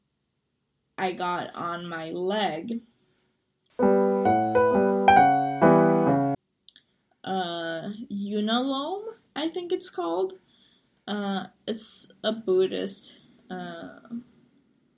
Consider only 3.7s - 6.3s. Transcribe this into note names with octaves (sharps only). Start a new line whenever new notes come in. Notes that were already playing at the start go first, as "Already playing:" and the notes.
G3 B3
A2 F#5
B4
G3 B3
G5
C#3 F#5
E3 G3 B3
C#3